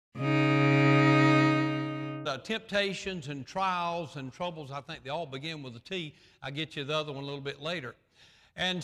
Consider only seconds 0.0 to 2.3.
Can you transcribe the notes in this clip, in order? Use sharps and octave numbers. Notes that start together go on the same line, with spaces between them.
C#3 D#4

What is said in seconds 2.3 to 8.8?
uh, temptations and trials and troubles, I think they all begin with a T. I'll get you the other one a little bit later. And